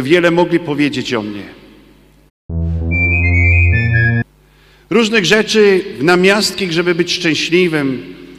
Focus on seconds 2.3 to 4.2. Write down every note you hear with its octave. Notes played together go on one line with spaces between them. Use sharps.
E2
E2
F2 D7
D#7
C7
C#7
D7
D#7
A#2 A6
G#6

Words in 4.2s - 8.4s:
Różnych rzeczy w namiastki, żeby być szczęśliwym,